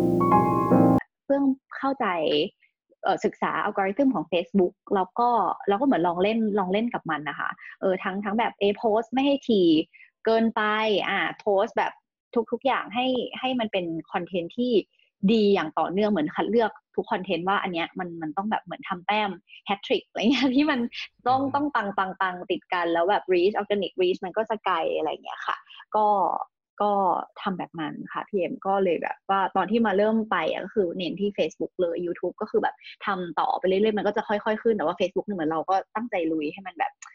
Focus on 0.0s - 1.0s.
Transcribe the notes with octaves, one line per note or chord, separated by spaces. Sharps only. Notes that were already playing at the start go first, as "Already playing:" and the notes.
Already playing: C2 A#2 F3 C4 D#4
C#6
C2 G#5 C6
A#2 F3 C4 D#4